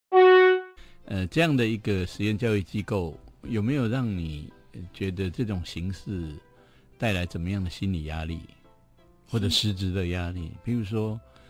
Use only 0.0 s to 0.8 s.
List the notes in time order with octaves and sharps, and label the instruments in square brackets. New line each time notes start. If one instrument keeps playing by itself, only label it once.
[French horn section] F#4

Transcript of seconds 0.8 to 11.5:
呃，这样的一个实验教育机构有没有让你觉得这种形式带来怎么样的心理压力，或者实质的压力？比如说，